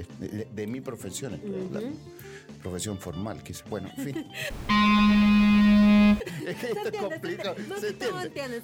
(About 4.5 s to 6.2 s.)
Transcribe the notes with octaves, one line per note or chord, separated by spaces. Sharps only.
G#3 C6